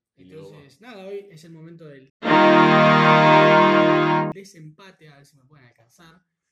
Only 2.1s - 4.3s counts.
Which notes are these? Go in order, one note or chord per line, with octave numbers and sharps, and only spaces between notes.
D#3 G3 A#3 D#4 F4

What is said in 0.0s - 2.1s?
entonces, nada, hoy es el momento del